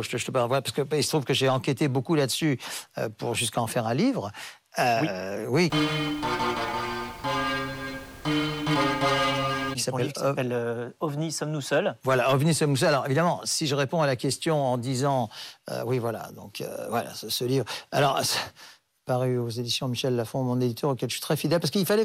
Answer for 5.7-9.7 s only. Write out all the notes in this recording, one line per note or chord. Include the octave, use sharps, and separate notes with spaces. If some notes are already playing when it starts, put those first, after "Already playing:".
D3
A#2
A#2
A2
A2
A#2
C3
D3
D3
C3
C3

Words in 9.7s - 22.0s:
qui s'appelle euh, OVNI, sommes-nous seuls? Voilà, OVNI, sommes-nous seuls. Alors évidemment, si je réponds à la question en disant, euh, oui, voilà, donc voilà, ce, ce, livre. Alors paru aux éditions Michel Lafont, mon éditeur auquel je suis très fidèle, parce qu'il fallait